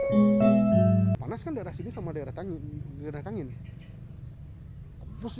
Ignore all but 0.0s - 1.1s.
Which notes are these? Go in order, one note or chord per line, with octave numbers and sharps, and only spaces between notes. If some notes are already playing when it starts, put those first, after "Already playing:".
Already playing: C#5
B2 G#3
B2 G#3 E5
G#2 F#3